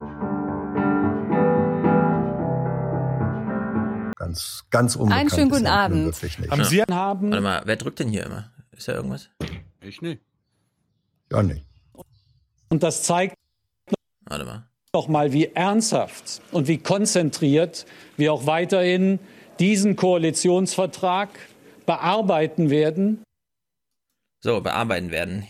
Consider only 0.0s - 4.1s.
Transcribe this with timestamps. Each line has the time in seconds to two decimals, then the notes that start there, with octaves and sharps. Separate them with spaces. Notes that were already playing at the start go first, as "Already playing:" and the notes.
Already playing: D2
0.21 D3 G3
0.48 D2
0.75 D3 G3
1.03 A2
1.30 E3 G3 B3
1.57 A2
1.84 E3 G3 B3
2.11 C2
2.38 C3 E3
2.66 C2
2.93 C3 E3
3.20 A2
3.47 G3 C4
3.75 A2